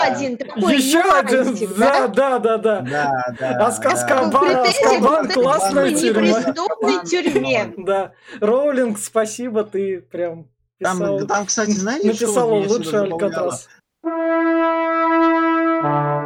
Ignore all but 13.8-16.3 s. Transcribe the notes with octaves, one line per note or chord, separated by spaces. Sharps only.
E4
D3